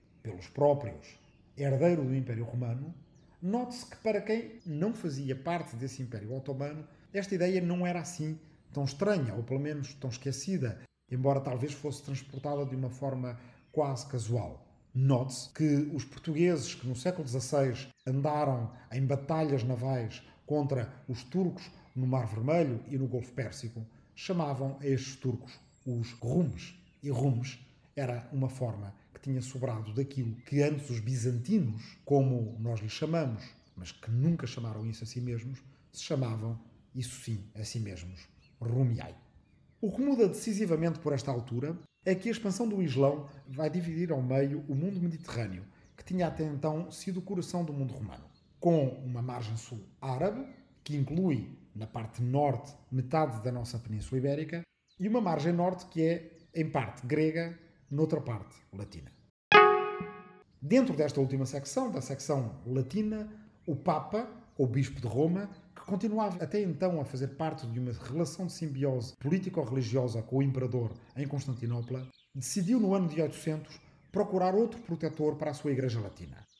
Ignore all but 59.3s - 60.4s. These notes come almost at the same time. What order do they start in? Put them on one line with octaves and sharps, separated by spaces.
G#5 G#4 F#4